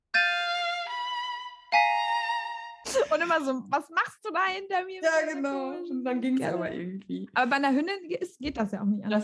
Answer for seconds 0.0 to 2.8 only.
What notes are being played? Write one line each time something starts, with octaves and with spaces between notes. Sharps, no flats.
F5 G6 A6 D#7
B5
F5 G#5 A#5 B6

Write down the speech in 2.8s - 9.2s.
und immer so, was machst du da hinter mir? Ja, genau. Und dann ging es aber irgendwie. Aber bei einer Hündin ist, geht das ja auch nicht anders.